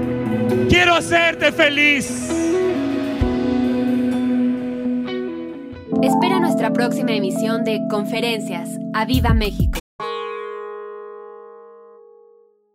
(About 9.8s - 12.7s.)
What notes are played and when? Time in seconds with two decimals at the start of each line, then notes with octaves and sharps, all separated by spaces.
10.00 G#3 A#4 C#6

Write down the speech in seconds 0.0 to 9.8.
Quiero hacerte feliz. Espera nuestra próxima emisión de Conferencias. ¡A Viva México!